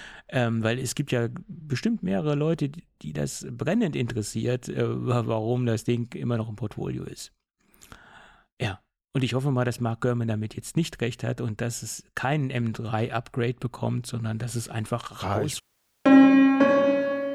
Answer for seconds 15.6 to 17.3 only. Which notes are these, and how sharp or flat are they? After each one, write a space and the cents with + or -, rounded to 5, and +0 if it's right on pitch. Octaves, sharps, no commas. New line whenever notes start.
C#4 -40
C#4 +10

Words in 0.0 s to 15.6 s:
ähm, weil es gibt ja bestimmt mehrere Leute, die, die das brennend interessiert, äh, warum das Ding immer noch im Portfolio ist. Ja. Und ich hoffe mal, dass Mark Gurman damit jetzt nicht recht hat und dass es keinen M3-Upgrade bekommt, sondern dass es einfach Ja, ich raus.